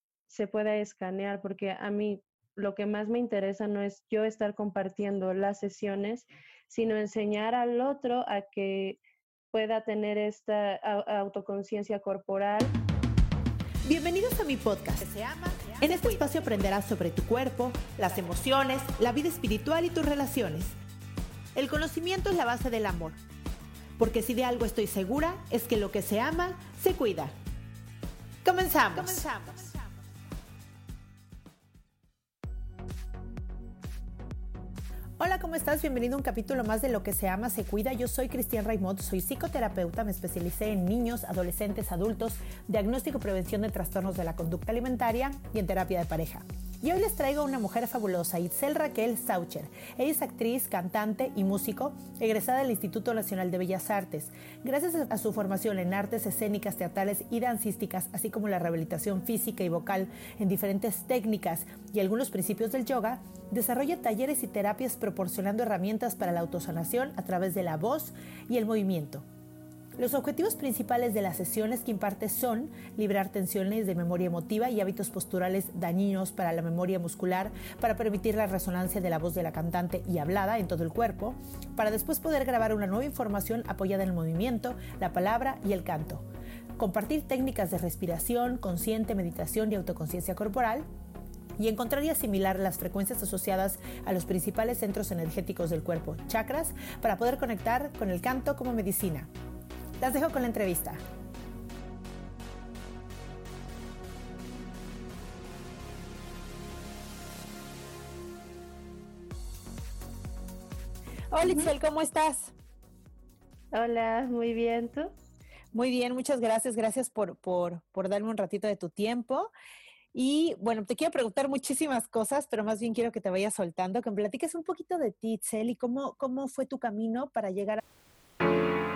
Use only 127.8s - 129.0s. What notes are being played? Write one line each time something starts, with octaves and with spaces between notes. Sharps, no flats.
F2 D3 F3 A3 C#4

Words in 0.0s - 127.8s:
se pueda escanear, porque a mí lo que más me interesa no es yo estar compartiendo las sesiones, sino enseñar al otro a que pueda tener esta autoconciencia corporal. Bienvenidos a mi podcast. En este espacio aprenderás sobre tu cuerpo, las emociones, la vida espiritual y tus relaciones. El conocimiento es la base del amor. Porque si de algo estoy segura, es que lo que se ama, se cuida. Comenzamos. Comenzamos. Hola, ¿cómo estás? Bienvenido a un capítulo más de Lo que se ama, se cuida. Yo soy Cristian Raimond, soy psicoterapeuta, me especialicé en niños, adolescentes, adultos, diagnóstico y prevención de trastornos de la conducta alimentaria y en terapia de pareja. Y hoy les traigo a una mujer fabulosa, Itzel Raquel Saucher. Ella es actriz, cantante y músico, egresada del Instituto Nacional de Bellas Artes. Gracias a su formación en artes escénicas, teatrales y dancísticas, así como la rehabilitación física y vocal en diferentes técnicas y algunos principios del yoga, desarrolla talleres y terapias proporcionando herramientas para la autosanación a través de la voz y el movimiento. Los objetivos principales de las sesiones que imparte son librar tensiones de memoria emotiva y hábitos posturales dañinos para la memoria muscular, para permitir la resonancia de la voz de la cantante y hablada en todo el cuerpo, para después poder grabar una nueva información apoyada en el movimiento, la palabra y el canto. Compartir técnicas de respiración, consciente, meditación y autoconciencia corporal, y encontrar y asimilar las frecuencias asociadas a los principales centros energéticos del cuerpo, chakras, para poder conectar con el canto como medicina. Las dejo con la entrevista. Hola, Ixel, ¿cómo estás? Hola, muy bien, ¿tú? Muy bien, muchas gracias. Gracias por, por, por darme un ratito de tu tiempo. Y bueno, te quiero preguntar muchísimas cosas, pero más bien quiero que te vayas soltando, que me platiques un poquito de ti, Itzel, y cómo, cómo fue tu camino para llegar